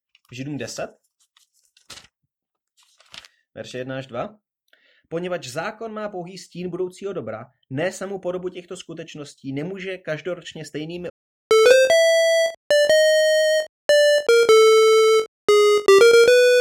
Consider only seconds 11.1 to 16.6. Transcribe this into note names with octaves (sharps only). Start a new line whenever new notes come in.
A4
B4
C5
E5
D5
D#5
D5
A#4
A4
G#4
G4
A#4
A#4
B4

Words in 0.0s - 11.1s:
v Židům 10, verše 1 až 2 poněvadž zákon má pouhý stín budoucího dobra, ne samou podobu těchto skutečností, nemůže každoročně stejnými